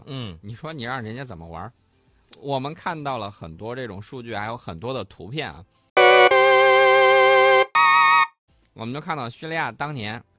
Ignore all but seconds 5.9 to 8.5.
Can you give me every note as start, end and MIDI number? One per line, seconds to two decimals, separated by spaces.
5.97 6.27 66
5.97 6.27 71
5.97 6.27 73
5.97 6.27 74
5.97 6.27 78
6.31 7.62 67
6.31 7.62 72
7.75 8.23 82
7.75 8.23 85
7.75 8.23 87